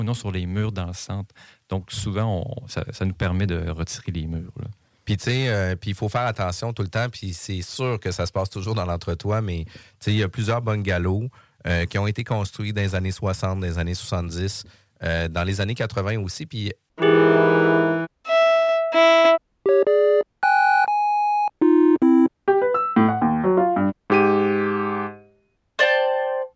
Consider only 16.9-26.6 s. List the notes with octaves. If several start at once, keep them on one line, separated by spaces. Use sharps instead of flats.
G#2 E3 E4 G4 G#4 A#4
E5
E4
G4 C#5
G#4 D5
G5 G#5 F#6
G#5
D#4 F4
C4 E4
G4
B4
E6
A2
F#5
D#2
F#3
F4
G2
G#2 G4 D#7
C5 D5 G5 A5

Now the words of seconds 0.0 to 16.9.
et non sur les murs dans le centre. Donc, souvent, ça, nous permet de retirer les murs. Puis, tu sais, euh, puis il faut faire attention tout le temps, puis c'est sûr que ça se passe toujours dans l'entretoit, mais, tu sais, il y a plusieurs bungalows euh, qui ont été construits dans les années 60, dans les années 70, euh, dans les années 80 aussi, puis